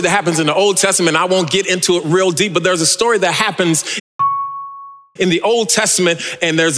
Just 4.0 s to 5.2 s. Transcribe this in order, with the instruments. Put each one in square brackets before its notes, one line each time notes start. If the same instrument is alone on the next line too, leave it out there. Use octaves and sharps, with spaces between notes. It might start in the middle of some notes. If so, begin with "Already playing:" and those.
[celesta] C#6